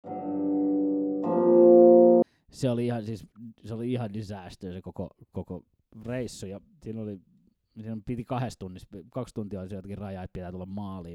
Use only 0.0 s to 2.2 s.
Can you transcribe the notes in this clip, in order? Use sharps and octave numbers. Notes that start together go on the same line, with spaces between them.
G2 D3 F#3
C3 F3 A#3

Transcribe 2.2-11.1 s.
se oli ihan, siis, se oli ihan disaster se koko, koko reissu. Ja siinä oli, siinä piti kahdessa tunnissa, kaksi tuntia oli se jotenkin raja, että pitää tulla maaliin.